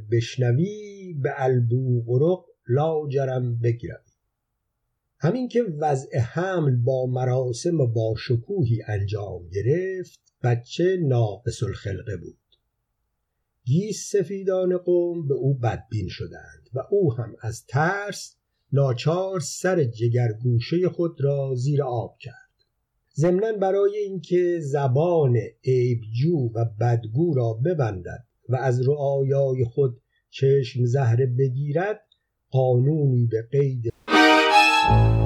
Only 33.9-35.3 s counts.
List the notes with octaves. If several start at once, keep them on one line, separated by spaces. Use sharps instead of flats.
D#4 G4 A#4 F#5 D6
G#5 A5 E6
A1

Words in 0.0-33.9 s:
بشنوی به البوغرق لاجرم بگیروی همین که وضع حمل با مراسم با شکوهی انجام گرفت بچه ناقص الخلقه بود. گیس سفیدان قوم به او بدبین شدند و او هم از ترس ناچار سر جگرگوشه خود را زیر آب کرد. ضمنا برای اینکه زبان عیبجو و بدگو را ببندد و از رعایای خود چشم زهره بگیرد قانونی به قید